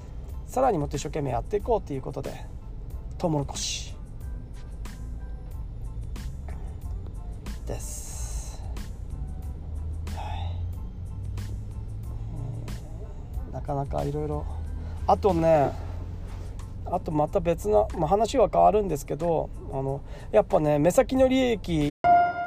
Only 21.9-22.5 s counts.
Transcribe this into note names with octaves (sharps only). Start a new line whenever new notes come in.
F5